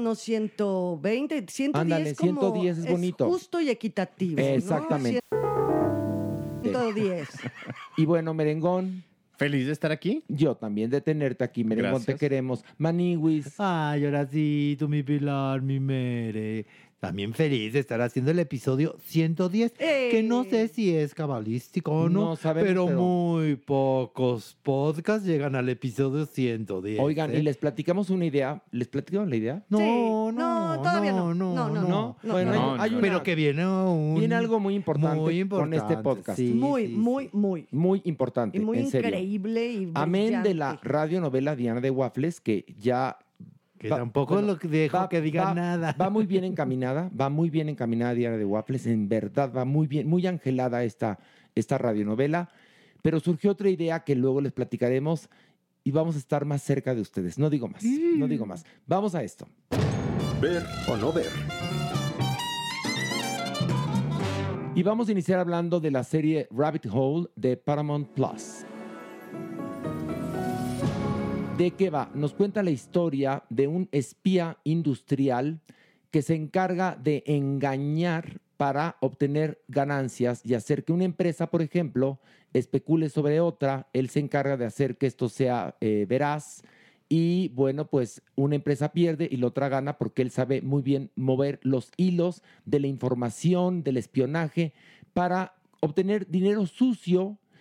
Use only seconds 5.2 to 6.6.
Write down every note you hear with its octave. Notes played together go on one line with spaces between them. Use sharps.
C#2 A4 B4
G#4 A#4
C#3 E3 G4 A4
D#4 F4
G#2 D4 E4
E3 G#3 B3
D2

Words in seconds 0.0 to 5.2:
no 120. 110 Ándale, como 110 es bonito. justo y equitativo. ¿no? Exactamente.